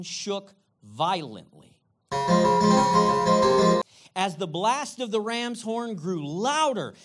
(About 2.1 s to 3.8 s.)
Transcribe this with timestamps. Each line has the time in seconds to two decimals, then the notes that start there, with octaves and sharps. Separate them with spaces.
2.12 C#3
2.28 F3 G#3
2.44 C#3
2.61 F3 G#3
2.70 C4
2.77 C#3 C#4
2.93 F3 G#3
3.09 C#3
3.26 F3 G#3
3.42 C3 A#3
3.58 F3 G#3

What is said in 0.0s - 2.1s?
shook violently.